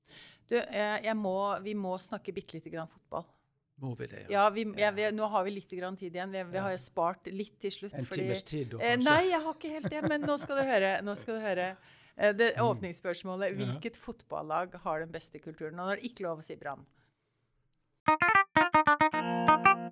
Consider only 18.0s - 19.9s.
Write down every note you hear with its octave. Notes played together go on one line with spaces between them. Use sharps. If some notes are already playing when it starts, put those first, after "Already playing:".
D#4
F4
A4
G4
D#4
F4
D#4
D4
D#4
F3 A#3 D#4
D#4
G4